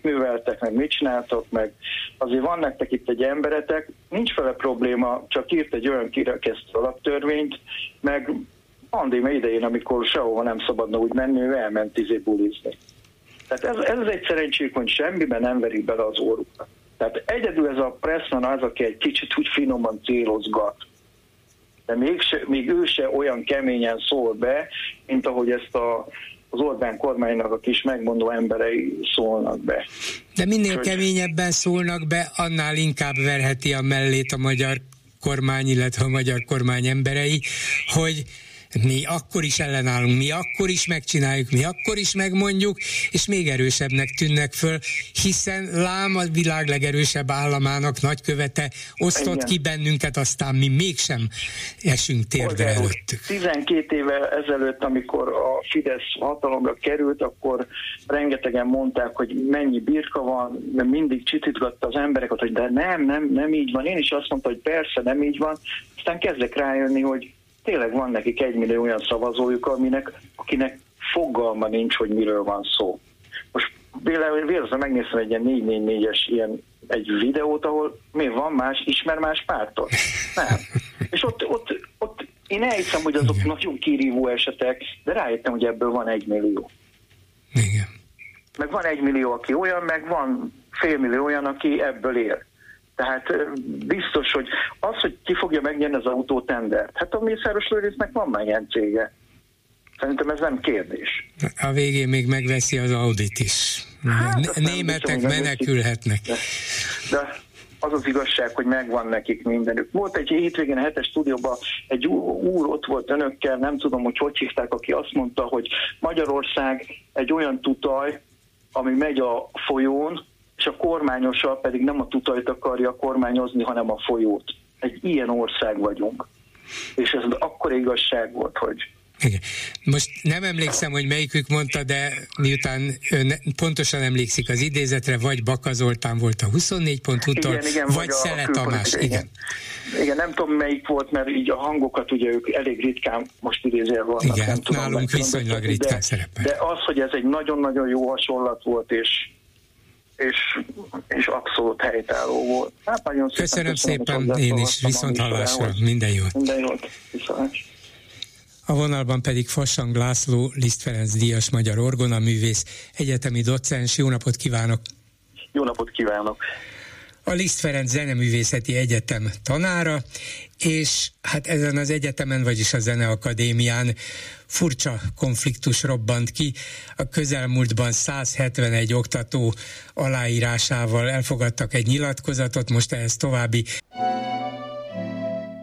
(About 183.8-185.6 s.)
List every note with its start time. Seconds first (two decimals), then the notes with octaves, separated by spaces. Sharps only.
183.95 B2 A3 C4 E4 F#5
184.43 D5
184.90 A2 F#3 C4 E4 E5